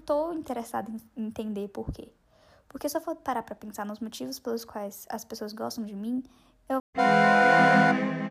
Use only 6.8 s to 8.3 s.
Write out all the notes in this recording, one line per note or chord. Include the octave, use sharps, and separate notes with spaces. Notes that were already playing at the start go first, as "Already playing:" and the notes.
E3 G#3 C4 B4 F5 F#5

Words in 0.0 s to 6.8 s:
tô interessada em entender por quê. Porque se eu for parar pra pensar nos motivos pelos quais as pessoas gostam de mim, eu